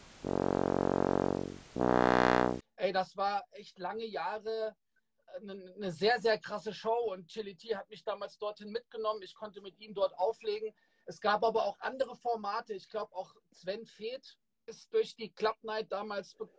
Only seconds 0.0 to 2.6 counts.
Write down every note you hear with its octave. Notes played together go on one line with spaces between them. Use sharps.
F#1
B1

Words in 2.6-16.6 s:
ey, das war echt lange Jahre eine, eine sehr, sehr krasse Show und Chili T hat mich damals dorthin mitgenommen. Ich konnte mit ihm dort auflegen. Es gab aber auch andere Formate. Ich glaube auch Sven Feth ist durch die Club Night damals